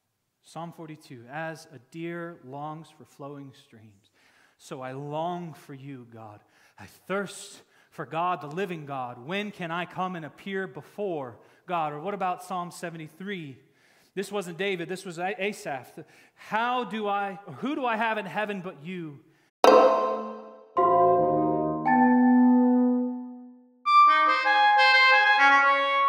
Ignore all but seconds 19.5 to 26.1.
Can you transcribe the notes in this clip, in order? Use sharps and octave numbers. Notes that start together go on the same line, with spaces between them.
A3 C5
A1 F#4 C5 F5 C6
D#2 D#4
B3 G5 A5 A6
D6
D#4
C5
G#5
C5
C5
G#5
G#5
C#4
C#4
C#5